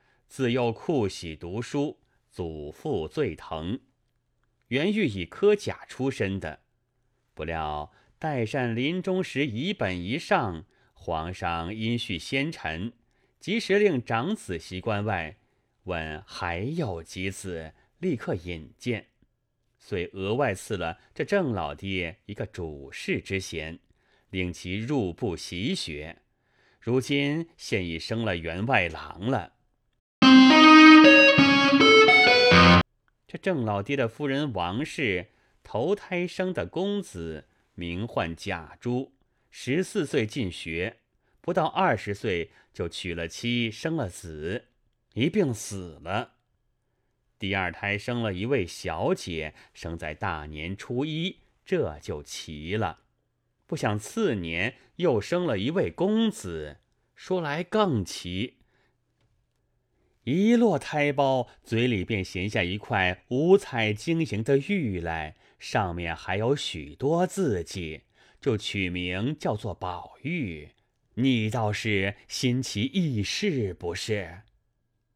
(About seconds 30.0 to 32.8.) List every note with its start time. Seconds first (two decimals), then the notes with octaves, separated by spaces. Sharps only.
30.23 C4
30.50 D#4
31.05 C#5
31.39 C#4
31.81 A4
32.09 F#5
32.27 B4
32.51 F2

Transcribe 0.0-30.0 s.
自幼酷喜读书，祖父最疼，原欲以科甲出身的，不料代善临终时一本一上。皇上因恤先臣，及时令长子袭官外，问还有几子，立刻引荐，遂额外赐了这郑老爹一个主事之衔，令其入部习学。如今现已升了员外郎了。